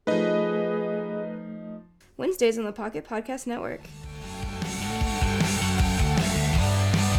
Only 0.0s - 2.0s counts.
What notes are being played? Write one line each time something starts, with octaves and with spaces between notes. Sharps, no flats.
F3 A3 D#4 G#4 B4 D#5